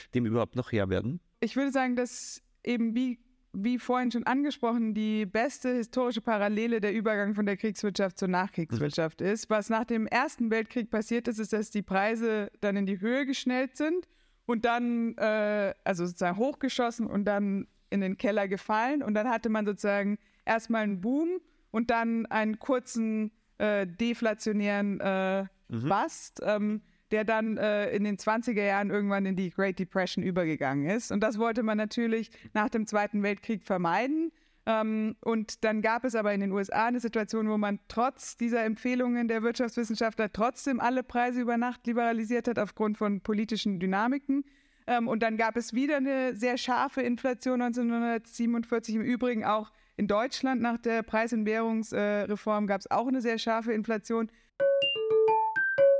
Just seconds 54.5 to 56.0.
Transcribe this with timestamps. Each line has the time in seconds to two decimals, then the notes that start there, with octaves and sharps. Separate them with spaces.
54.60 C#5
54.82 F7
54.96 A4
55.10 A4
55.28 A5
55.56 G6
55.78 C#5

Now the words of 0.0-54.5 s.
dem überhaupt noch Herr werden? Ich würde sagen, dass eben wie, wie vorhin schon angesprochen, die beste historische Parallele der Übergang von der Kriegswirtschaft zur Nachkriegswirtschaft mhm. ist. Was nach dem Ersten Weltkrieg passiert ist, ist, dass die Preise dann in die Höhe geschnellt sind und dann, äh, also sozusagen hochgeschossen und dann in den Keller gefallen. Und dann hatte man sozusagen erstmal einen Boom und dann einen kurzen äh, deflationären äh, mhm. Bust, ähm, der dann äh, in den 20er Jahren irgendwann in die Great Depression übergegangen ist. Und das wollte man natürlich nach dem Zweiten Weltkrieg vermeiden. Ähm, und dann gab es aber in den USA eine Situation, wo man trotz dieser Empfehlungen der Wirtschaftswissenschaftler trotzdem alle Preise über Nacht liberalisiert hat aufgrund von politischen Dynamiken. Ähm, und dann gab es wieder eine sehr scharfe Inflation 1947, im Übrigen auch in Deutschland nach der Preis- und Währungsreform gab es auch eine sehr scharfe Inflation.